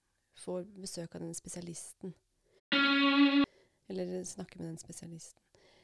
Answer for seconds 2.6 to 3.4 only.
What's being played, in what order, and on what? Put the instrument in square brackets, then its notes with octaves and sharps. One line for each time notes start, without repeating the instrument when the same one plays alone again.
[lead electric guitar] C#4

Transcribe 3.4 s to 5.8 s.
eller snakker med den spesialisten,